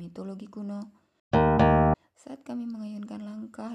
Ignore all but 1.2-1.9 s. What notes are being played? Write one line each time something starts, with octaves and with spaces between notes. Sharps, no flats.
D#2
D#2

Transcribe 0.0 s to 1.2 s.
mitologi kuno